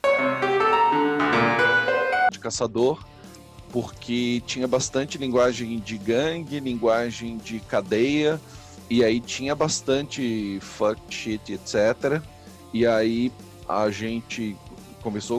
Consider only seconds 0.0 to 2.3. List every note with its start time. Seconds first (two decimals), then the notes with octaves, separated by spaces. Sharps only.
0.04 C#5
0.18 C3
0.42 G4
0.60 A4
0.73 A#5
0.92 D3
1.19 D2
1.33 A#2
1.59 B4
1.88 C5
2.12 F#5